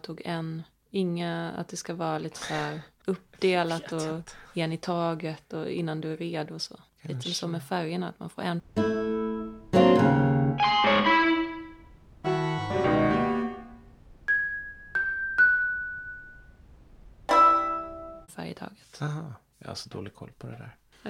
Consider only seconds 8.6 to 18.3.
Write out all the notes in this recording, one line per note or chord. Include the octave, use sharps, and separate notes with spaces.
A3 E4
F#3 A#3 C4 D4 F4
D#2 C#3
G#5 C6
G#2 C#5
E4 B5
D#3 E4 F#4 F#5 A5 B5 C#6
G#2
F#2 C3 F#3 G3 D5
C#2 B2 D#3 B3 F#4 D#5
A#3 G4
G#6
G6
F#6
G3 E4 E5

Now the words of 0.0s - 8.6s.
tog en, inga, att det ska vara lite så här uppdelat och en i taget och innan du är redo och så. Lite som med färgerna, att man får en